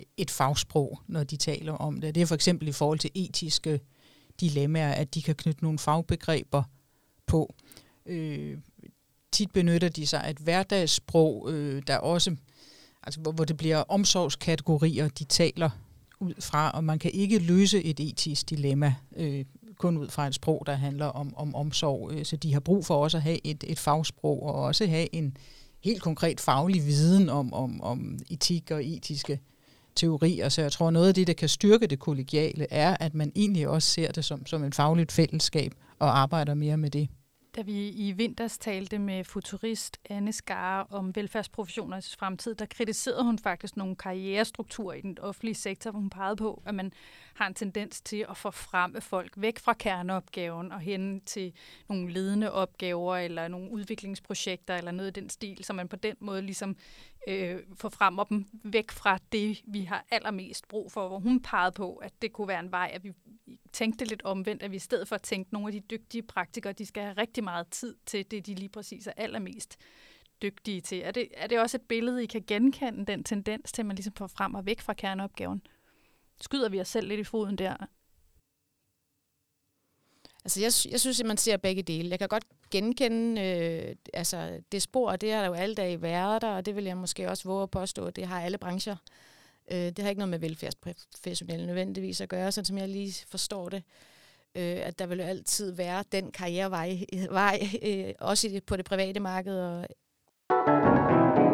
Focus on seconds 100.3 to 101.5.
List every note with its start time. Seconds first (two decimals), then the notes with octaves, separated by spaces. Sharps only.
100.50 F#4 A4 B4
100.67 D3 E5 G#5 A5
100.83 G1 C2 B2 C#4 A#4 C#5
100.96 C#5
101.09 B2 E3 C4 D#4 E4
101.36 D3 F3 G#3 B3